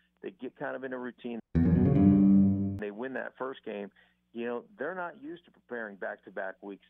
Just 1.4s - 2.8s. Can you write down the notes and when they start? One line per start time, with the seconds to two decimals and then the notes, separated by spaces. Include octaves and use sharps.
1.55 E2
1.65 F#2
1.75 B2
1.85 C#3
1.95 G2